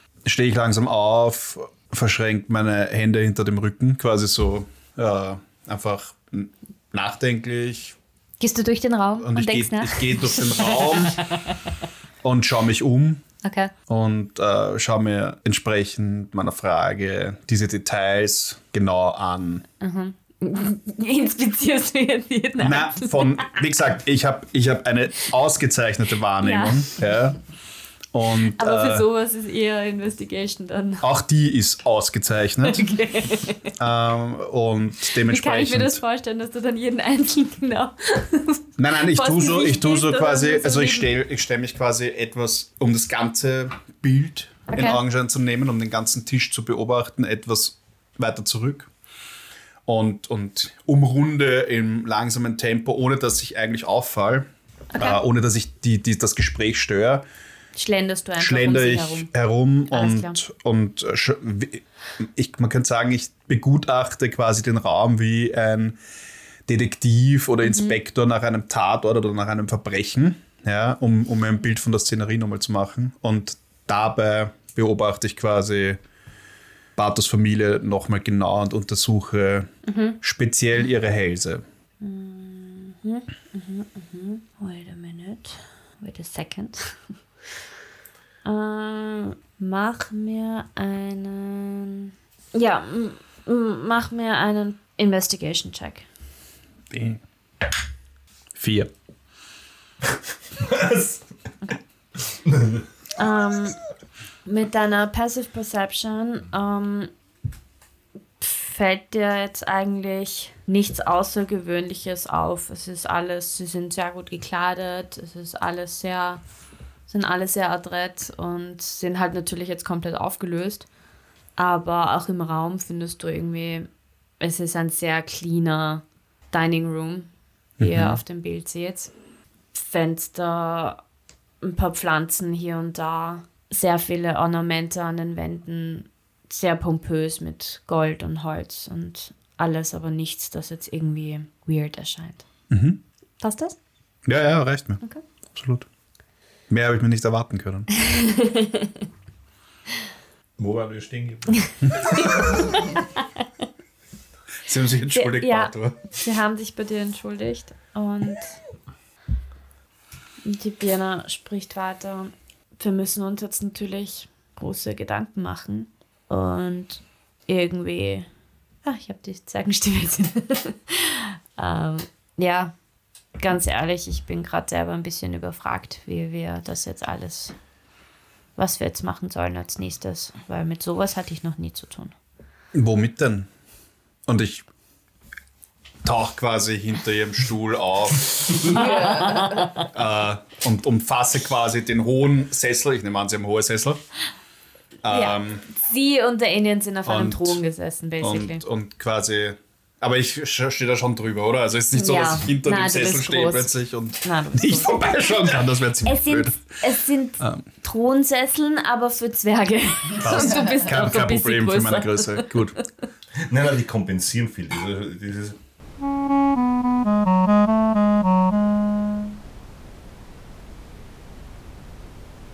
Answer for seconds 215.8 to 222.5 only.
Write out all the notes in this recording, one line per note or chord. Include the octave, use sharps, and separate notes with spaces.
C#4
C#4
B3
B3
G#3
F#3
G#3
A3
G#3
F#3
G#3